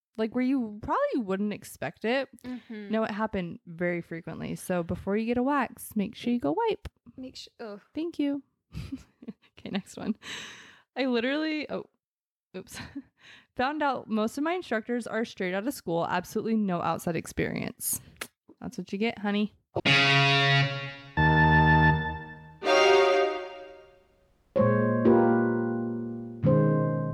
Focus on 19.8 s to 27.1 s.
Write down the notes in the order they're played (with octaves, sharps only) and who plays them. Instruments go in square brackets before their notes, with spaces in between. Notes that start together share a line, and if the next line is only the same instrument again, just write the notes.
[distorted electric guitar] C#3
[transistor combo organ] D#2 A5
[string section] D#4 F#4 G4 C#5 F5
[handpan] A#2 G#3 C5 C#5
A#3 F4 G4 A#4 B4
B2 D#3 G#3 C#4 C5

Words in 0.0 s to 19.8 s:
like where you probably wouldn't expect it. Mhm. No, it happened very frequently. So before you get a wax, make sure you go wipe. Make sure. Oh, Thank you. okay, next one. I literally, oh, oops, found out most of my instructors are straight out of school, absolutely no outside experience. That's what you get, honey.